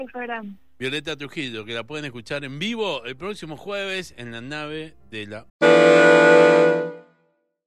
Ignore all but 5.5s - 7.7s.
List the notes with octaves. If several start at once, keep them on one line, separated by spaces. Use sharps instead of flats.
E3 F3 B3 D4 A4 B4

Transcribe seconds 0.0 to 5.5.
beso grande. Violeta Trujillo, que la pueden escuchar en vivo el próximo jueves en la nave de la